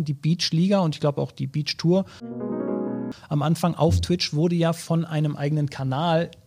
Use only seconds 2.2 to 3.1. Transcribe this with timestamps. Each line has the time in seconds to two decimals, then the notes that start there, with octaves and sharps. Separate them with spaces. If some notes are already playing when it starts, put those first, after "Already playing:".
Already playing: B2 A#3
2.31 B2
2.40 G#3 B3
2.49 F#3 D#4
2.60 C#4
2.68 F#3 G#3 B3
2.87 B2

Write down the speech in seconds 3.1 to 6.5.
am Anfang auf Twitch wurde ja von einem eigenen Kanal